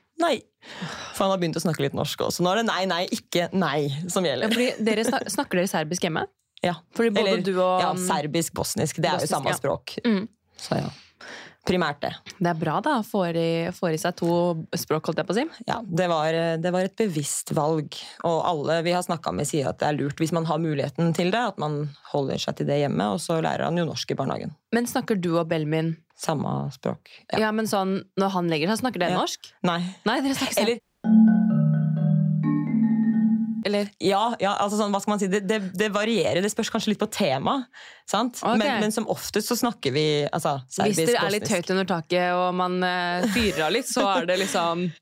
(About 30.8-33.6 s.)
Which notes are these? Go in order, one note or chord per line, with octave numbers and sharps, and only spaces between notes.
F#3 A3
F#3
D#3
F#3
D#3 G3
A#3 D4
A3 C4
A#3
A3 C4
A#3
F#3 A3